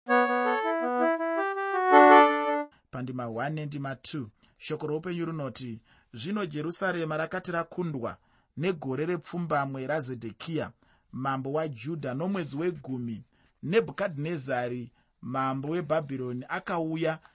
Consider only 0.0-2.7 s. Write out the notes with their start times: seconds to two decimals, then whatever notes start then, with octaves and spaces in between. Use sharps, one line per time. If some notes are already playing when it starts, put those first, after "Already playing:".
0.09 B3 C#5
0.28 B3
0.45 A4
0.64 E4
0.82 B3
1.00 E4
1.19 E4
1.37 G4
1.56 G4
1.73 F#4
1.92 D4 A4
2.10 A4 D5
2.29 D4
2.47 D4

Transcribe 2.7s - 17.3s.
pandima 1 nendima 2 shoko roupenyu runoti zvino jerusarema rakati rakundwa negore repfumbamwe razedhekiya mambo wajudha nomwedzi wegumi nebhukadhinezari mambo webhabhironi akauya